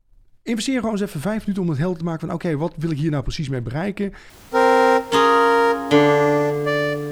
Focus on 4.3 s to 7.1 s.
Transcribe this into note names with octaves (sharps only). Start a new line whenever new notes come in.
C4 A#4
C#4 F4 G#4 A#4
D3 D4
D5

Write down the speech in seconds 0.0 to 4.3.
Investeer gewoon eens even vijf minuten om het helder te maken van... oké, wat wil ik hier nou precies mee bereiken?